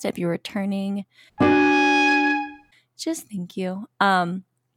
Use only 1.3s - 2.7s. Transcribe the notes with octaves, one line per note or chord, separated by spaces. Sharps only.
D4 F#4 D5 G#5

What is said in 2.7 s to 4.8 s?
just thank you. Um,